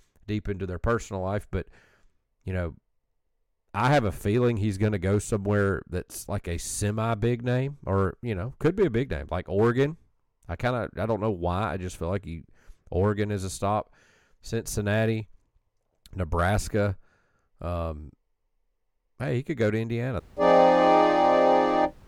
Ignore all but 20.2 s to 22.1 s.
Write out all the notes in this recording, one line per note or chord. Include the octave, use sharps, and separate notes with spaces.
F3 C4 D#4 G#4 D5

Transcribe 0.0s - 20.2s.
deep into their personal life, but you know, I have a feeling he's going to go somewhere that's like a semi big name, or you know, could be a big name like Oregon. I kind of I don't know why. I just feel like he Oregon is a stop. Cincinnati, Nebraska. Um, hey, he could go to Indiana.